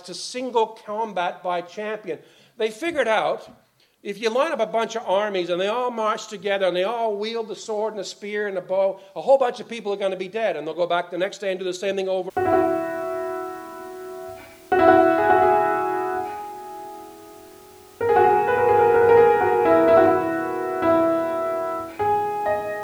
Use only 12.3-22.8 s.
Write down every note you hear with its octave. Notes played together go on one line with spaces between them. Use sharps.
F#4
E4
F#4
F#4
E4
F#4
G#4
F#4
G#4
A#4
G#4
F#4
G#4
B4
A#4
G#4
A#4
A#4
B4
A#4
G#4
F#4
E4
E4
F#4
E4
E4
G#4
D#5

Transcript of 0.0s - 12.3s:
to single combat by champion. They figured out if you line up a bunch of armies and they all march together and they all wield the sword and the spear and the bow, a whole bunch of people are going to be dead. And they'll go back the next day and do the same thing over